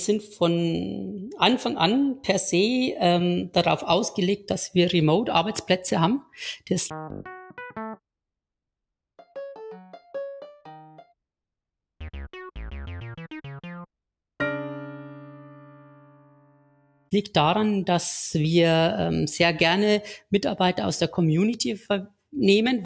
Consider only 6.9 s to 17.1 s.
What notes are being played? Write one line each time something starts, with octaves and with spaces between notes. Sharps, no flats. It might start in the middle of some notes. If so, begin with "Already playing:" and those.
D#3
G1
F#4
B4
A3
F5
C#5
A4
F#3
F5
C#5
D5
D#3
F5
D#2
C#2
F#4
A1
C#2
F2
A#2
E3
D#4
C#3
F3
C#3 D4 F6 A#6 D7